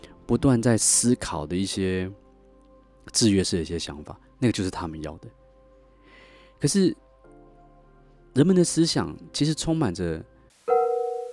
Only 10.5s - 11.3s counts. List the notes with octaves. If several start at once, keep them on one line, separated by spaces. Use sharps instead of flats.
A#4 B4 F#5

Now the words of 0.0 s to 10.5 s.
不断在思考的一些制约式的一些想法，那个就是他们要的。可是人们的思想其实充满着